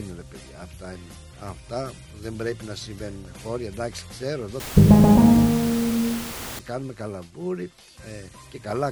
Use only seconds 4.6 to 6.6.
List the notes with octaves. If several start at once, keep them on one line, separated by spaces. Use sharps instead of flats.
G#1 G#2 D#3 G3
G#3
G#3
A#3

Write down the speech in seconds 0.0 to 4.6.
είναι ρε παιδιά αυτά είναι. Αυτά δεν πρέπει να συμβαίνουν χώροι εντάξει ξέρω εδώ